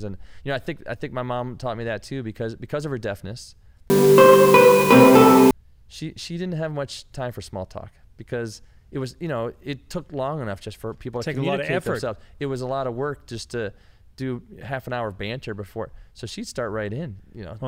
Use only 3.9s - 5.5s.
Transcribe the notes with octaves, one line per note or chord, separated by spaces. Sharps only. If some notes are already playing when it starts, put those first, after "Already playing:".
Already playing: D3 G3 B3
C5
B4
C3 G3 C4 B4
A4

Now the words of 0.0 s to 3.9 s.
And you know i think i think my mom taught me that too because because of her deafness.